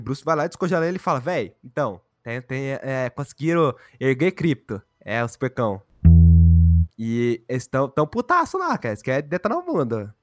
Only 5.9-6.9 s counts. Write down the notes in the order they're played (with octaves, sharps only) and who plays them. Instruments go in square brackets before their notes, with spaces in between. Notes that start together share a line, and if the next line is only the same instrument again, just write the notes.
[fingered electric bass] E2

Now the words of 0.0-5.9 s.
O Bruce vai lá, descongela ele e fala: Véi, então, tem, tem, é, conseguiram erguer cripto. É, o Supercão.